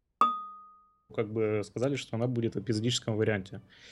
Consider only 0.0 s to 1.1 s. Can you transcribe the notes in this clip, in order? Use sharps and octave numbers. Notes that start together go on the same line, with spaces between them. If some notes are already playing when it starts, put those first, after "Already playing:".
D#6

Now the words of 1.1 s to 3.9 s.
как бы сказали, что она будет в эпизодическом варианте.